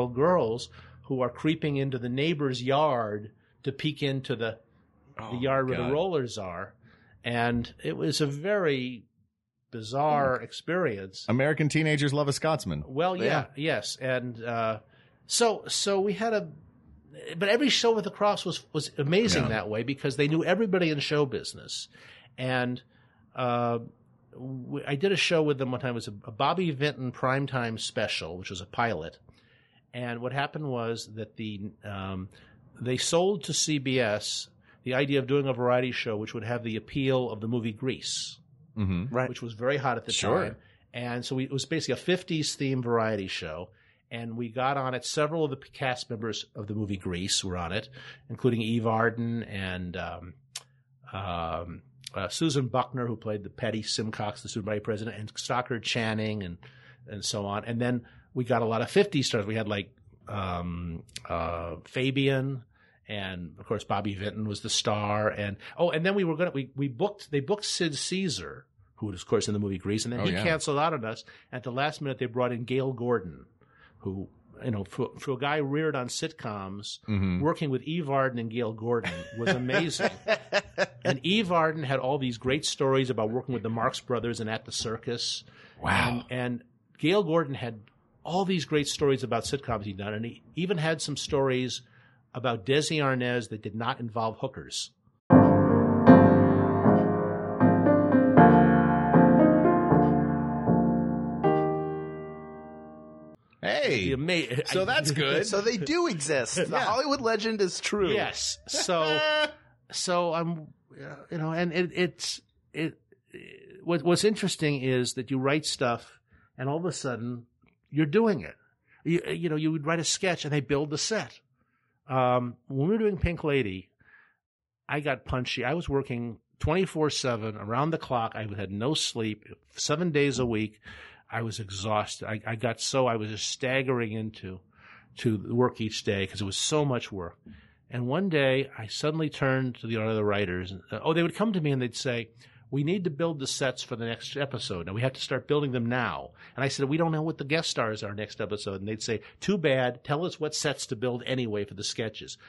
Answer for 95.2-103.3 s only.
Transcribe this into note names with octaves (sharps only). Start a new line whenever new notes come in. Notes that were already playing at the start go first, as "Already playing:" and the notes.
G#1 G2 D3 F3 C4
A#3
G#1 G2 D3 F3 C4
G#1 G#2 F3
G#1 G#2 F3 C4
D4
C4
D#2 D3 F3 A#3
D#2 D3 F3 C4
D#4
F4
D#2 D3 F3
D#2 D3 F3
D#3 G4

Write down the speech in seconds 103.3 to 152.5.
Hey. Ama- So that's good. so they do exist. The Hollywood legend is true. Yes. So, so I'm, uh, you know, and it, it's, it, it, what, what's interesting is that you write stuff and all of a sudden you're doing it. You, you know, you would write a sketch and they build the set. Um, when we were doing Pink Lady, I got punchy. I was working 24 seven around the clock. I had no sleep, seven days a week. I was exhausted. I, I got so I was just staggering into to work each day because it was so much work. And one day I suddenly turned to the other writers. And, uh, oh, they would come to me and they'd say, we need to build the sets for the next episode. And we have to start building them now. And I said, we don't know what the guest stars are next episode. And they'd say, too bad. Tell us what sets to build anyway for the sketches.